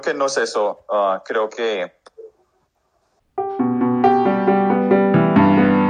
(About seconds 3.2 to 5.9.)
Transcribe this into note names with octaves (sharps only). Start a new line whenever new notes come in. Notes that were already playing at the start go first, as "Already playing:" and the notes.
G4
B2
B2
G4
G3
G3
B3
G3
E3
G2
B3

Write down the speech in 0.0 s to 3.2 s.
que no es eso. Ah, creo que